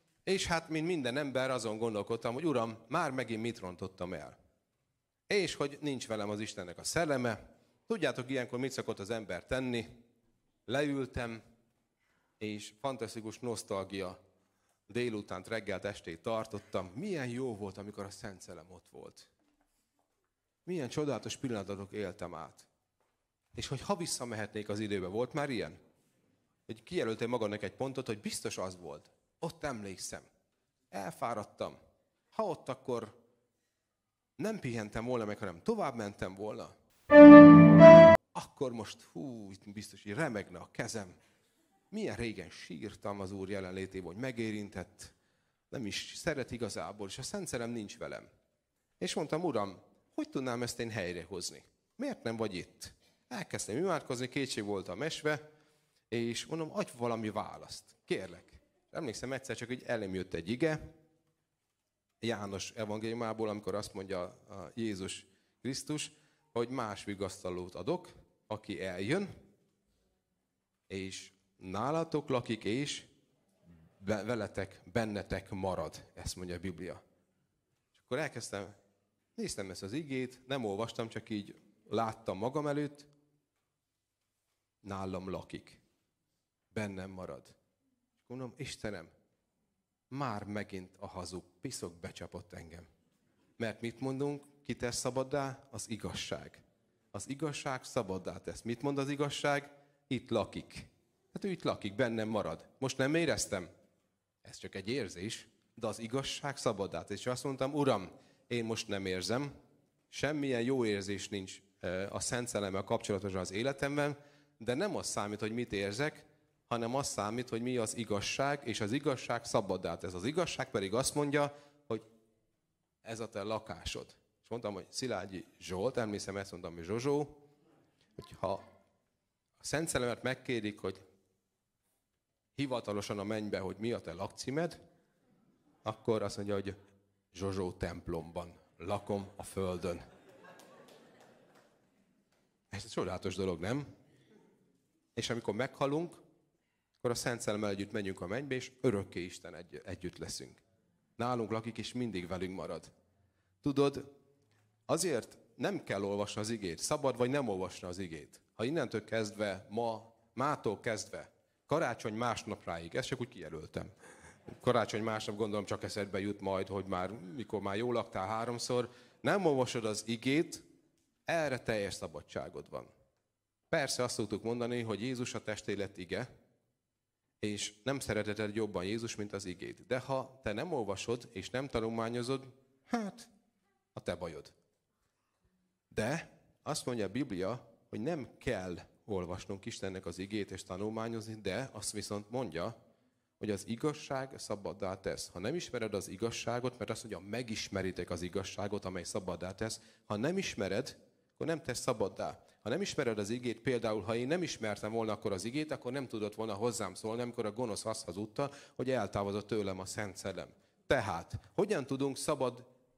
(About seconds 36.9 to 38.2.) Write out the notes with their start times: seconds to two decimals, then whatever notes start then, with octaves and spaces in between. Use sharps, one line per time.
37.12 G2 E3 A3 D4 D5
37.78 E4 E5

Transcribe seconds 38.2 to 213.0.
akkor most hú, biztos, hogy remegne a kezem. Milyen régen sírtam az Úr jelenlétében, hogy megérintett, nem is szeret igazából, és a Szent Szerem nincs velem. És mondtam, Uram, hogy tudnám ezt én helyrehozni? Miért nem vagy itt? Elkezdtem imádkozni, kétség volt a mesve, és mondom, adj valami választ. Kérlek. Emlékszem egyszer csak, hogy elém jött egy ige, János evangéliumából, amikor azt mondja a Jézus Krisztus, hogy más vigasztalót adok, aki eljön, és nálatok lakik, és veletek, bennetek marad. Ezt mondja a Biblia. És akkor elkezdtem, néztem ezt az igét, nem olvastam, csak így láttam magam előtt, nálam lakik. Bennem marad. És gondolom, Istenem, már megint a hazug piszok becsapott engem. Mert mit mondunk, ki tesz szabaddá? Az igazság. Az igazság szabaddá tesz. Mit mond az igazság? Itt lakik. Hát ő itt lakik, bennem marad. Most nem éreztem? Ez csak egy érzés, de az igazság szabaddá tesz. És azt mondtam, Uram, én most nem érzem, semmilyen jó érzés nincs a Szent Szellemmel kapcsolatosan az életemben, de nem az számít, hogy mit érzek, hanem az számít, hogy mi az igazság, és az igazság szabaddá tesz. Az igazság pedig azt mondja, hogy ez a te lakásod. És mondtam, hogy Szilágyi Zsolt, emlékszem ezt mondtam, hogy Zsozsó, hogy ha a Szent Szellemet megkérik, hogy hivatalosan a mennybe, hogy mi a te lakcímed, akkor azt mondja, hogy Zsozsó templomban lakom a földön. Ez egy csodálatos dolog, nem? És amikor meghalunk, akkor a Szent Szellemmel együtt megyünk a mennybe, és örökké Isten egy, együtt leszünk. Nálunk lakik, és mindig velünk marad. Tudod, azért nem kell olvasni az igét. Szabad vagy nem olvasni az igét. Ha innentől kezdve, ma, mától kezdve, karácsony másnapráig, ezt csak úgy kijelöltem. Karácsony másnap gondolom csak eszedbe jut majd, hogy már, mikor már jól laktál háromszor, nem olvasod az igét, erre teljes szabadságod van. Persze azt szoktuk mondani, hogy Jézus a testélet ige, és nem szereteted jobban Jézus, mint az igét. De ha te nem olvasod, és nem tanulmányozod, hát a te bajod. De azt mondja a Biblia, hogy nem kell olvasnunk Istennek az igét és tanulmányozni, de azt viszont mondja, hogy az igazság szabaddá tesz. Ha nem ismered az igazságot, mert azt mondja, megismeritek az igazságot, amely szabaddá tesz, ha nem ismered, akkor nem tesz szabaddá. Ha nem ismered az igét, például ha én nem ismertem volna akkor az igét, akkor nem tudott volna hozzám szólni, amikor a gonosz azt hazudta, hogy eltávozott tőlem a Szent Szellem. Tehát, hogyan tudunk szabad